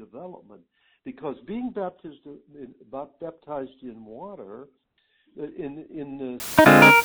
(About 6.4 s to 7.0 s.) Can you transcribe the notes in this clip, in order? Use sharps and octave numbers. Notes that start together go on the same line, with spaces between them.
D#4
D3 G#3 C4 F4
A#4